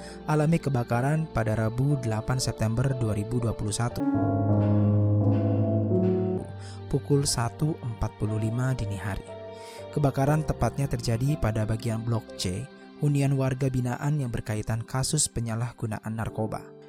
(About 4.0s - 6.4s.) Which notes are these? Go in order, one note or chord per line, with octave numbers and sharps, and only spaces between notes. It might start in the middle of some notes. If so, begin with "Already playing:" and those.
Already playing: D3 C#4
G#1
G#2
G#2
A1
A2
F#3